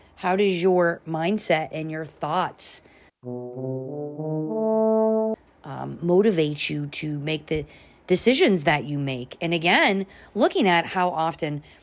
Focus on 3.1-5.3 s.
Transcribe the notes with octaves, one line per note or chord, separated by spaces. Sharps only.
B2
C3
D3
D#3
A3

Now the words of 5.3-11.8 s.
um, motivate you to make the decisions that you make? And again, looking at how often